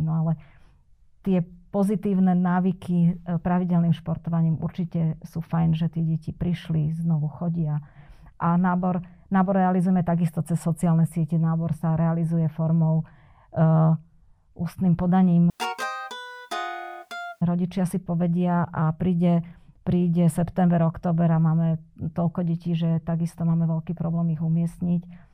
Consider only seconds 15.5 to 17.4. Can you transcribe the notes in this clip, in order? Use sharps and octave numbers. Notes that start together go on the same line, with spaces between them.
F#4 A#4 A5 C#6
C5 D#5 G5
B4
F4 G#4 D#5 F#5
F5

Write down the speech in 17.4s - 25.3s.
Rodičia si povedia a príde, príde september, október a máme toľko detí, že takisto máme veľký problém ich umiestniť.